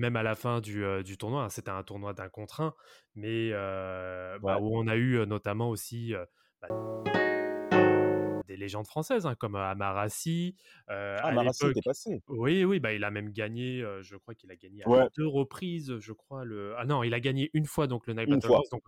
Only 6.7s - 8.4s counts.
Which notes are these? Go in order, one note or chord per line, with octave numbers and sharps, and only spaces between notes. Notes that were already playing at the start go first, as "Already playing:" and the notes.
Already playing: A2 F#3
G#4
D#4 F#4
G#2 D#3 F#3 F#4 A4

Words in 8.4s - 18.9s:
des légendes françaises, hein, comme Amarassi. Euh, ah, Amarassi était passé. Oui, oui, bah, il a même gagné, euh, je crois qu'il a gagné à deux reprises, je crois. Le... Ah non, il a gagné une fois donc le Night donc